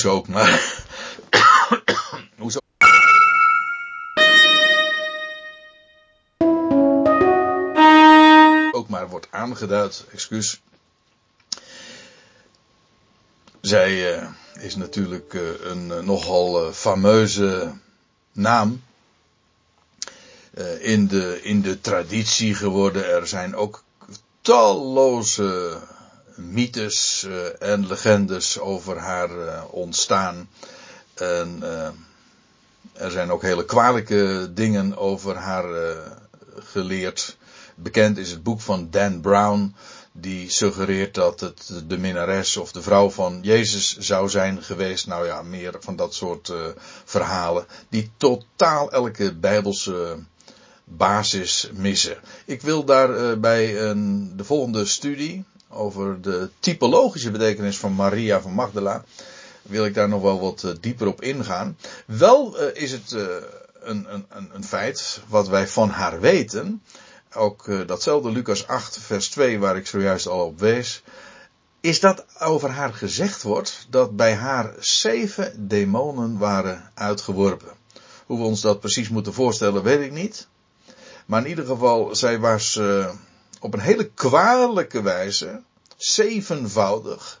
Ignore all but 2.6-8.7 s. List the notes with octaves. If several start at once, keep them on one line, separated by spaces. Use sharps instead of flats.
E6 F6 C#7
D#5 A#6
E4
C#4
D#5
F#4
D#4 A#5